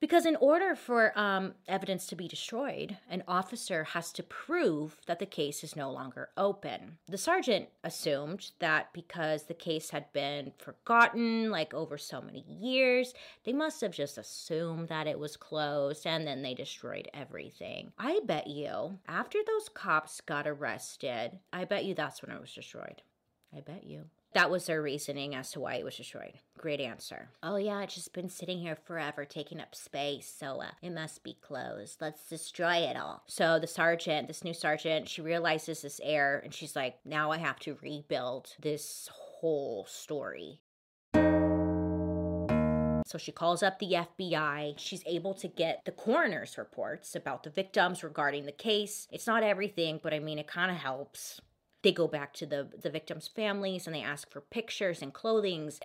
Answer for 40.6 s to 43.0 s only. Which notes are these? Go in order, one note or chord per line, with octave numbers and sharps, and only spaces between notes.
F2 D#4
D#2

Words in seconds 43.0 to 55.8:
So she calls up the FBI. She's able to get the coroner's reports about the victims regarding the case. It's not everything, but I mean, it kind of helps they go back to the the victims' families and they ask for pictures and clothings,